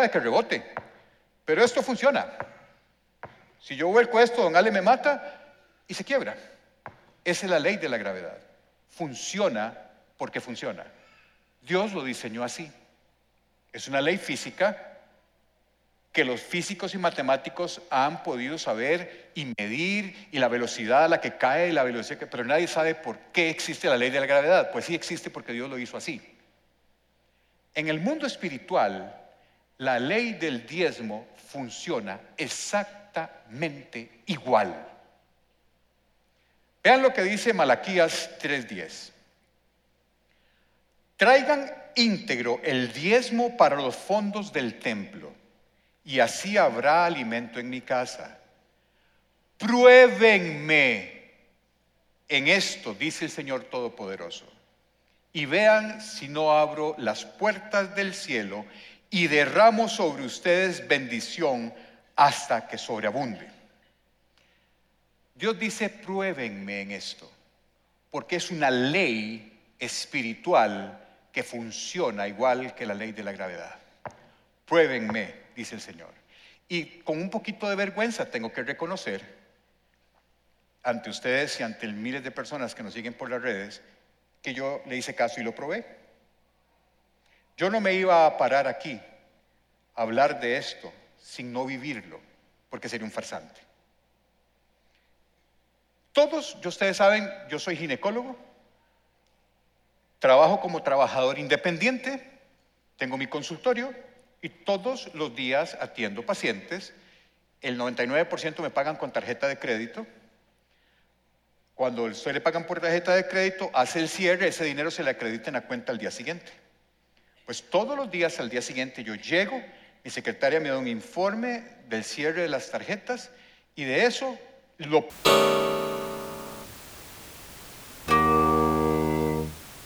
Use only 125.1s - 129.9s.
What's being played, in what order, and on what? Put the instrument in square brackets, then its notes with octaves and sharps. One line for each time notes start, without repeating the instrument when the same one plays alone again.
[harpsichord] D#3 G3 A3 B3 C#4
[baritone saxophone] D#2 [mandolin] A#3 F#4